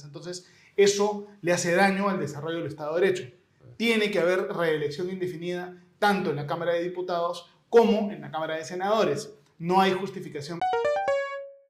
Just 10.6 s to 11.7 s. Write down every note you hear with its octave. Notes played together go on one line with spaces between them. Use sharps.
F#5
A#4
D5
G5
C#5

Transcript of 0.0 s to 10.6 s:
Entonces eso le hace daño al desarrollo del Estado de Derecho. Tiene que haber reelección indefinida tanto en la Cámara de Diputados como en la Cámara de Senadores. No hay justificación